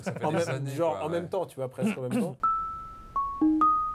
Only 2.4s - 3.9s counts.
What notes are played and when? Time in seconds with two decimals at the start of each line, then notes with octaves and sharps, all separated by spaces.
2.43 E6
3.16 C#6
3.41 D#4
3.61 D#6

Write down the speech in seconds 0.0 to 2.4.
en, même, années, genre, quoi, en ouais. même temps, tu vois, presque en même temps.